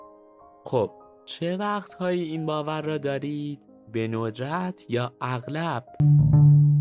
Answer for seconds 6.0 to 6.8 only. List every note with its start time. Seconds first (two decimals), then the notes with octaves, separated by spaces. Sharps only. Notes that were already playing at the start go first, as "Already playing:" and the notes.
Already playing: D3
6.19 A1
6.33 D3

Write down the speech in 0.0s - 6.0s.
خب چه وقتهایی این باور را دارید؟ به ندرت یا اغلب؟